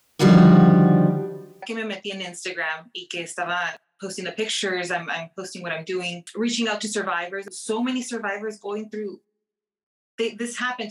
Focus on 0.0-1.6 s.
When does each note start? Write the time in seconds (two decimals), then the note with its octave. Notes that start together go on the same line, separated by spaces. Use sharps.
0.19 D3 D#3 F3 G3 F#4 G4